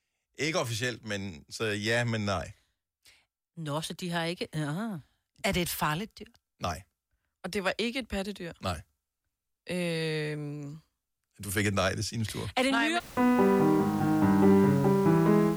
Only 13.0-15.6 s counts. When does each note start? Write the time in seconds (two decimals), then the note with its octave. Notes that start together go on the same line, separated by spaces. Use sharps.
13.17 B3
13.38 G3
13.59 D#3
13.80 G#2
14.00 D#3
14.22 G2
14.42 G3
14.64 C#3
14.84 G3
15.06 E3
15.26 G#3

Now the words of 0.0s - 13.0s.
ikke officielt, men så ja, men nej. Nå, så de har ikke... Ja. Er det et farligt dyr? Nej. Og det var ikke et pattedyr. Nej. Øhm, Du fik et nej, det er tur. Er det en nej, myre?